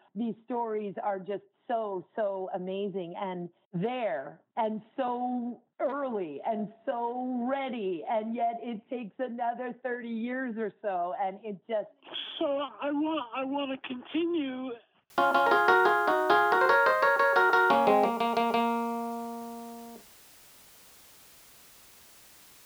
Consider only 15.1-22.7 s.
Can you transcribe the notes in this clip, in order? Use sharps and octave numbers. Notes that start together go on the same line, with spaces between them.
C#4 F4
C#4 F4
A#4
F4 G#4
F#4 A#4
F4 G#4
D#4 F#4
F4 G#4
F#4 A#4
C5
A#4 C#5
C5 D#5
A#4 C#5
A#4 C#5
F#4 A#4
F#4 A#4
A#3 C#4
G#3 C4
A#3
A#3
A#3
A#3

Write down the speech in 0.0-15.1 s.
These stories are just so, so amazing and there and so early and so ready. And yet it takes another 30 years or so. And it just. So I want, I want to continue